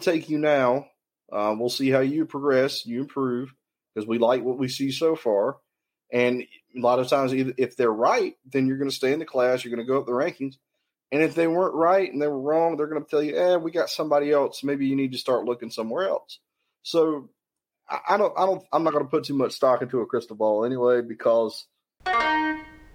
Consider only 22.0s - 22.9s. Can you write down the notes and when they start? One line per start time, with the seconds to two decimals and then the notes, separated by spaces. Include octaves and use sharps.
22.06 F#4
22.13 A#3
22.20 D#4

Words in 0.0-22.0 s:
take you now. Uh, we'll see how you progress, you improve, because we like what we see so far. And a lot of times, if they're right, then you're going to stay in the class. You're going to go up the rankings. And if they weren't right and they were wrong, they're going to tell you, "Eh, we got somebody else. Maybe you need to start looking somewhere else." So I don't, I don't, I'm not going to put too much stock into a crystal ball anyway because